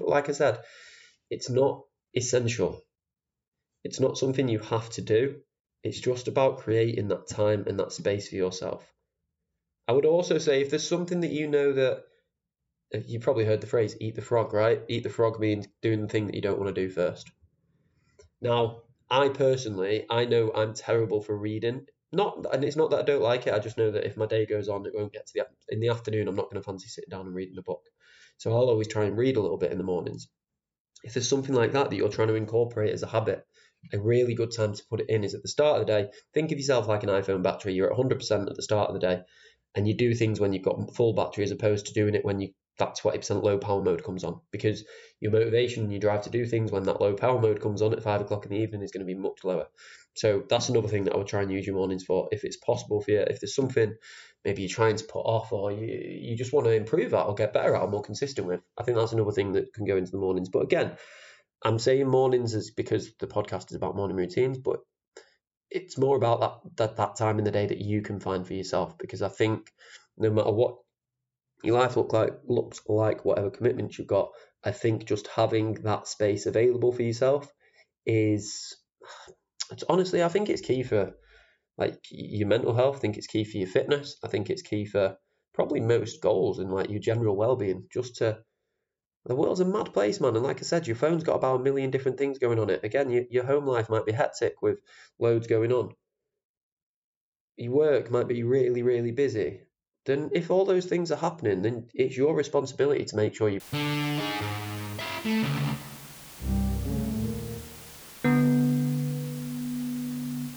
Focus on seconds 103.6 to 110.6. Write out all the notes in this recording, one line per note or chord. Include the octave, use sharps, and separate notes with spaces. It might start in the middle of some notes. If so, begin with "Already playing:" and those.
D3
D#4 G#4
G#2
F4 E5
A3
D2 C#3
C2 G2 G3
C#3 A3
D#2 A#2
D3 B3